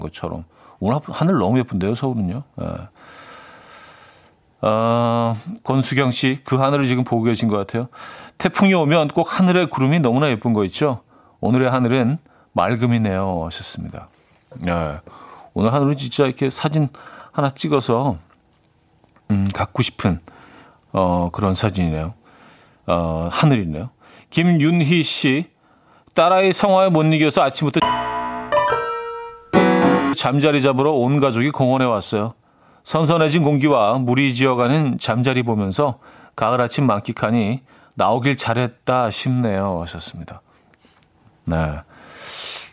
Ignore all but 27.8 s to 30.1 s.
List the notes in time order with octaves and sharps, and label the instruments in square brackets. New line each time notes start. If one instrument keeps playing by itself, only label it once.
[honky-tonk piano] B1 B5 F#7
D5 B5
A#4 E6 G6
[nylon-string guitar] E3 F#3 B3 [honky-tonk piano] F#4
[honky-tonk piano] G2 C#3